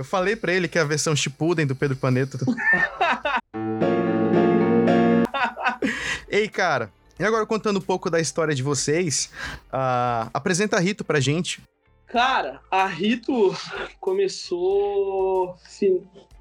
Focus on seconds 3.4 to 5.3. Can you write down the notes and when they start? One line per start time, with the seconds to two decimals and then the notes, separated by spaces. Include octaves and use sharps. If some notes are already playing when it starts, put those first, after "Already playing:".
3.54 A2 A3 A4
3.81 F3 A#3 C#4
4.03 A#4
4.07 A2 A3 A4
4.25 G#3 G#4
4.33 F3 A#3 C#4
4.43 A3 A4
4.61 A2 A#3 A#4
4.87 F3 A#3 C#4